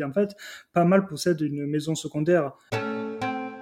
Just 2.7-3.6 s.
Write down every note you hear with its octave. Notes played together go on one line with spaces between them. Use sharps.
A3 C#4 A4
C4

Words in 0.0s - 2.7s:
en fait, pas mal possèdent une maison secondaire